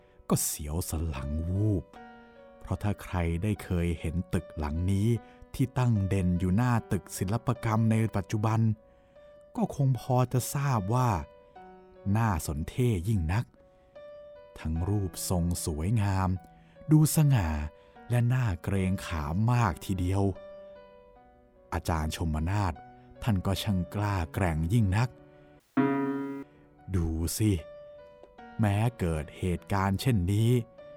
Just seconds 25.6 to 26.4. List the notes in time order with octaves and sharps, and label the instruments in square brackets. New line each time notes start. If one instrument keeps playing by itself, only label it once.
[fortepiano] C#3